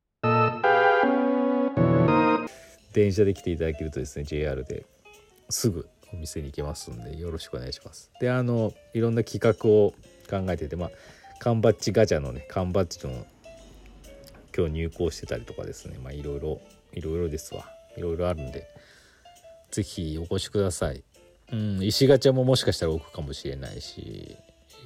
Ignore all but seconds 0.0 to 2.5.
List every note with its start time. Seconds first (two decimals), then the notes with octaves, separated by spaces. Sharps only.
0.24 A#2 A4 D#5 E6
0.64 G4 G#4 B4 F5 G5
1.03 B3 C#4
1.77 F2 B2 D3 E3 C#5
2.08 A#3 D#4 A#4 C5 D#6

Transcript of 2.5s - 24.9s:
電車で来ていただけるとですね JR で すぐお店に行けますんでよろしくお願いします。であのいろんな企画を考えててまあ缶バッジガチャのね缶バッジの今日入校してたりとかですね。まあいろいろいろいろですわ。いろいろあるんで。是非お越しください。うん石ガチャももしかしたら置くかもしれないし。